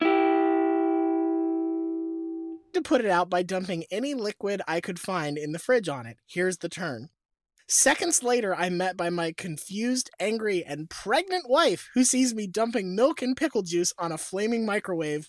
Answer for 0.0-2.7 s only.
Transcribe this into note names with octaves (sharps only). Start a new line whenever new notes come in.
E4 G4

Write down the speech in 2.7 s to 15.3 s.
to put it out by dumping any liquid I could find in the fridge on it. Here's the turn. Seconds later, I'm met by my confused, angry, and pregnant wife who sees me dumping milk and pickle juice on a flaming microwave